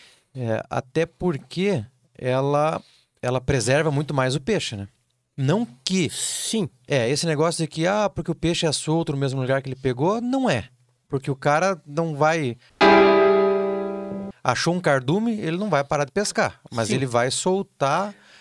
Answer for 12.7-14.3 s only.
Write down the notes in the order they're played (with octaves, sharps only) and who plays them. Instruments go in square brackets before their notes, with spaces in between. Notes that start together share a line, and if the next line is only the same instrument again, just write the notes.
[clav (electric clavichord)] G3 E4 G4 G#4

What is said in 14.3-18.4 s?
Achou um cardume, ele não vai parar de pescar. Mas Sim. ele vai soltar